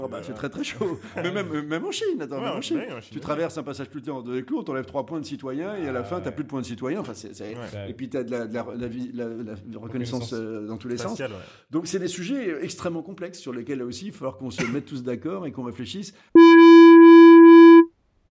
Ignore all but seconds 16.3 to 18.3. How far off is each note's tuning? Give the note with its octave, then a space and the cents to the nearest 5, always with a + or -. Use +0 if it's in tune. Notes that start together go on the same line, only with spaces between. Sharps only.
E4 +20